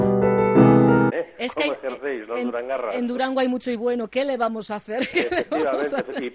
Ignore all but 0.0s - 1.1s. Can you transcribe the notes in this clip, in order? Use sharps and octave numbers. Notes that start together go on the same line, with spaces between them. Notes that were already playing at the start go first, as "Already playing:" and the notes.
Already playing: B2 G3 B3
A4 B4
A4
C3 E3 G#3 B3 A4
A#4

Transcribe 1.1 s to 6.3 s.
¿eh? Es ¿Cómo ejercéis, los en, Durangarras? En Durango hay mucho y bueno, ¿qué le vamos a hacer? Efectivamente,